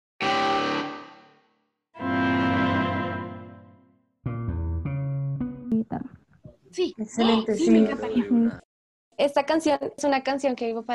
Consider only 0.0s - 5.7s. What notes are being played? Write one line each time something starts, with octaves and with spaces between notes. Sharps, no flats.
A2 D3 G4
G2 A#2 E3 C4 E4 F4
A#2
E2
C#3
B3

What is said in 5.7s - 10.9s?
guitarra. Sí, Excelente, sí, sí. me encantaría. Esta canción es una canción que a mi papá